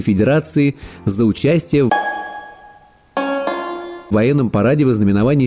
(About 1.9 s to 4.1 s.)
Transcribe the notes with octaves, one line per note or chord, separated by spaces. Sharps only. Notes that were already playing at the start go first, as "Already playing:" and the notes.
G#5
C#4
F4